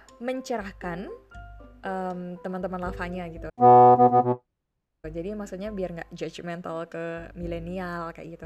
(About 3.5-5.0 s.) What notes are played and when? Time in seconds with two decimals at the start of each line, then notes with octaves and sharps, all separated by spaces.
3.60 B2 B3
3.98 B2 B3
4.10 B2 B3
4.23 B2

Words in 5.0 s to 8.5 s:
Jadi maksudnya biar nggak judgmental ke milenial kayak gitu.